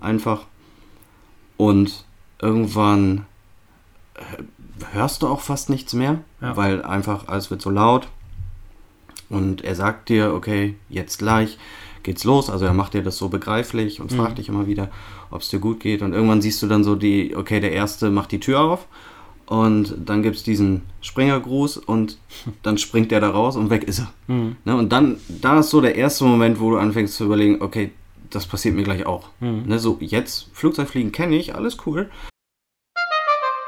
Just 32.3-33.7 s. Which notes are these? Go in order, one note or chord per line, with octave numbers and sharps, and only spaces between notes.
F5
D#5
D5
C5